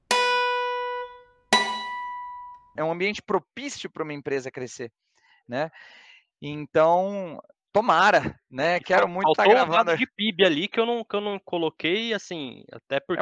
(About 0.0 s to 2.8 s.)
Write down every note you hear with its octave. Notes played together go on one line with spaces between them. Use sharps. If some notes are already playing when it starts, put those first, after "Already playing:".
B4
B5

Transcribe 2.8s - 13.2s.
é, é um ambiente propício para uma empresa crescer, né? Então, tomara, né? Quero muito estar tá gravando. Um de PIB ali que eu não, que eu não coloquei, assim, até porque...